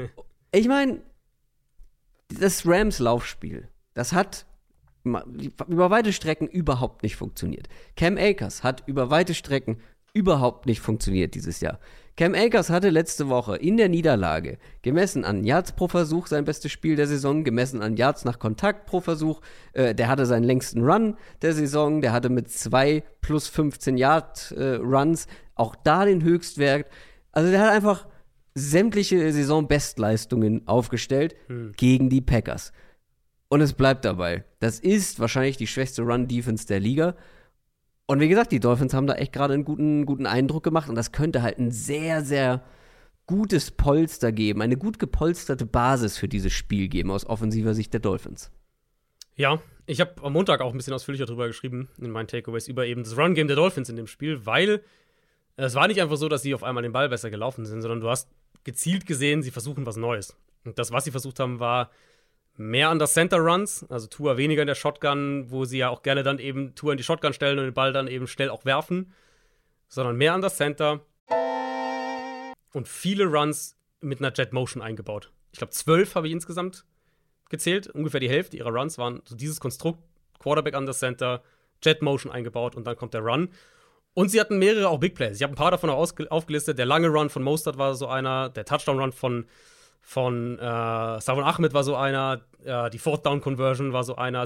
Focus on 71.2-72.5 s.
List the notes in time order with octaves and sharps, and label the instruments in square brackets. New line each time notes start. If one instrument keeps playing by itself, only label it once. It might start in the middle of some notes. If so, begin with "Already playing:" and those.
[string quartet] C4 A#4 [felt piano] B4 E5 A5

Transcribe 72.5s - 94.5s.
und viele Runs mit einer Jet Motion eingebaut. Ich glaube, zwölf habe ich insgesamt gezählt. Ungefähr die Hälfte ihrer Runs waren so dieses Konstrukt, Quarterback an das Center, Jet Motion eingebaut und dann kommt der Run. Und sie hatten mehrere auch Big Plays. Ich habe ein paar davon auch aufgelistet. Der lange Run von Mostert war so einer, der Touchdown Run von von äh, Savon Ahmed war so einer, äh, die Fourth Down Conversion war so einer.